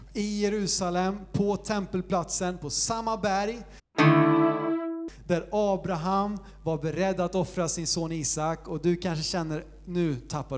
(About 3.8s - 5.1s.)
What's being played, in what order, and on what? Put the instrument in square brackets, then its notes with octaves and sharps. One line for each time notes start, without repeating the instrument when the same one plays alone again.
[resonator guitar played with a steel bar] D3 D#3 A3 [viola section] E4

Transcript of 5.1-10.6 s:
där Abraham var beredd att offra sin son Isak och du kanske känner, nu tappar